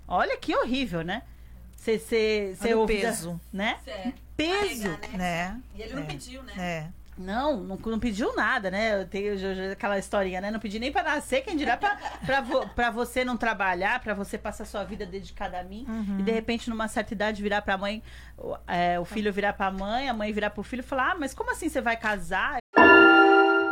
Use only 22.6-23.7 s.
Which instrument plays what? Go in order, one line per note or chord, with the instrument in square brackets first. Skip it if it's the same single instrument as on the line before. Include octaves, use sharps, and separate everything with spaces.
[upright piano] E4 A#4 A6 [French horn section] G4 [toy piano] D#5 B5 [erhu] F6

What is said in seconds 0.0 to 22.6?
Olha que horrível, né? Você ser o peso. né? É. Peso. Carregar, né? Né? E ele não É. pediu, né? É. Não, não, não pediu nada, né? Eu tenho já- já aquela historinha, né? Não pedi nem pra nascer, quem dirá pra, pra, vo- pra você não trabalhar, pra você passar sua vida dedicada a mim. E de repente, numa certa idade, virar pra mãe, o, é, o filho virar pra mãe, a mãe virar pro filho e falar: Ah, mas como assim você vai casar?